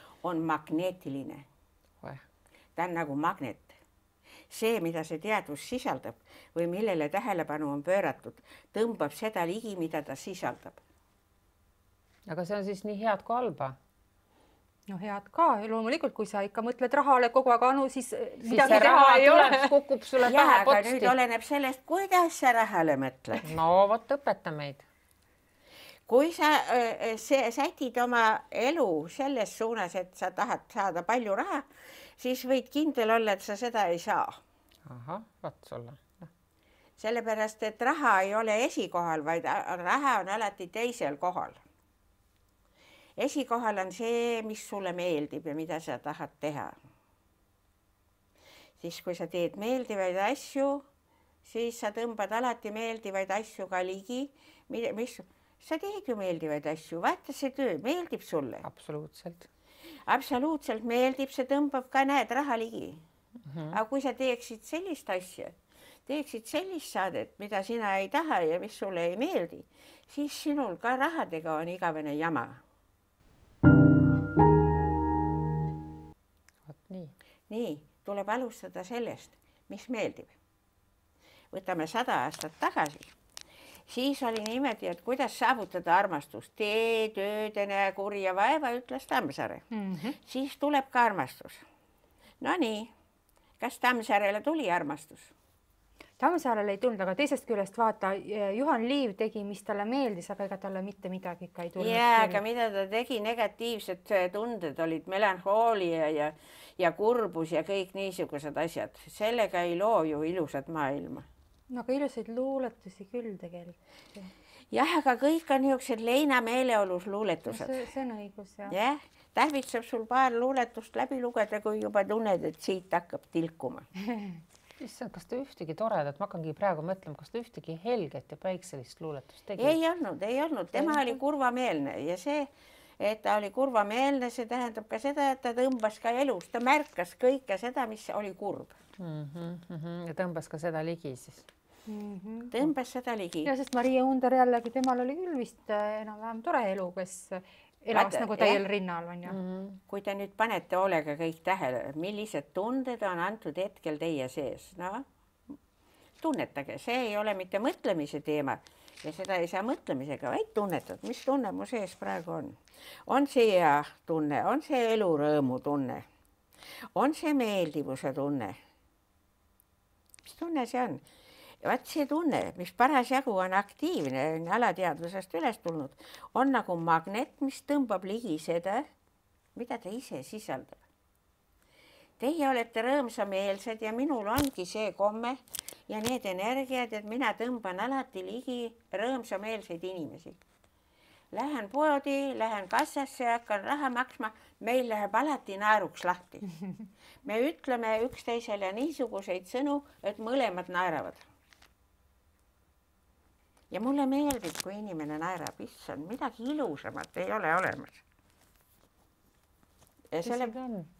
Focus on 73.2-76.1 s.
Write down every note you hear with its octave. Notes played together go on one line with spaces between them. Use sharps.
C2 G2 D#3 D4 F6
D#2 G#4 G#5 A#5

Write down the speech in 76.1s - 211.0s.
vot nii. nii, tuleb alustada sellest, mis meeldib. võtame sada aastat tagasi, siis oli niimoodi, et kuidas saavutada armastust, tee tööd ja näe kurja vaeva, ütles Tammsaare mm. -hmm. siis tuleb ka armastus. Nonii, kas Tammsaarele tuli armastus? Tammsaarele ei tulnud, aga teisest küljest vaata, Juhan Liiv tegi, mis talle meeldis, aga ega talle mitte midagi ikka ei tulnud. jaa, aga mida ta tegi, negatiivsed tunded olid melanhoolia ja, ja kurbus ja kõik niisugused asjad, sellega ei loo ju ilusat maailma. no aga ilusaid luuletusi küll tegelikult. jah, aga kõik on niisugused leina meeleolus luuletused no,. see on õigus jah. jah, tarvitseb sul paar luuletust läbi lugeda, kui juba tunned, et siit hakkab tilkuma issand, kas ta ühtegi toredat, ma hakkangi praegu mõtlema, kas ta ühtegi helget ja päikselist luuletust tegi? ei olnud, ei olnud, tema oli kurvameelne ja see, et ta oli kurvameelne, see tähendab ka seda, et ta tõmbas ka elus, ta märkas kõike seda, mis oli kurb mm. -hmm, ja tõmbas ka seda ligi siis mm? -hmm. tõmbas seda ligi. ja sest Maria Under jällegi, temal oli küll vist äh, enam-vähem tore elu, kes Vaata, nagu täiel jah. rinnal on ju mm. -hmm. kui te nüüd panete hoolega kõik tähele, millised tunded on antud hetkel teie sees, noh tunnetage, see ei ole mitte mõtlemise teema ja seda ei saa mõtlemisega, vaid tunnetad, mis tunne mu sees praegu on. on see hea tunne, on see elurõõmu tunne, on see meeldivuse tunne. mis tunne see on? Vaat see tunne, mis parasjagu on aktiivne, on alateadvusest üles tulnud, on nagu magnet, mis tõmbab ligi seda, mida ta ise sisaldab. Teie olete rõõmsameelsed ja minul ongi see komme ja need energiad, et mina tõmban alati ligi rõõmsameelseid inimesi. Lähen poodi, lähen kassasse, hakkan raha maksma, meil läheb alati naeruks lahti. me ütleme üksteisele niisuguseid sõnu, et mõlemad naeravad ja mulle meeldib, kui inimene naerab, issand, midagi ilusamat ei ole olemas. ja selle